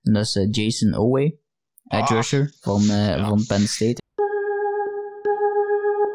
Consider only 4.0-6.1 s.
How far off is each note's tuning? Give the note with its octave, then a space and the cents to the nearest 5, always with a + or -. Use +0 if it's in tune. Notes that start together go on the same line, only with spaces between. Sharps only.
G#4 -25
G#4 -15